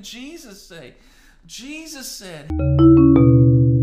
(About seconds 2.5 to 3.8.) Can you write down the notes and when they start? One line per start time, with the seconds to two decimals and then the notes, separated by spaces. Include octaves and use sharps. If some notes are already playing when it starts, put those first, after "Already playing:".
Already playing: D#2
2.59 C#3
2.79 E4
2.97 C#4
3.16 B2